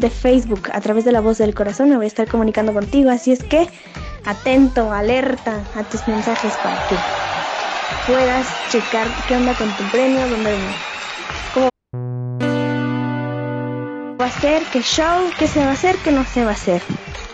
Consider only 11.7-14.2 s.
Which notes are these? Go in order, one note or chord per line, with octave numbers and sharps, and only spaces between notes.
B2
B3 D4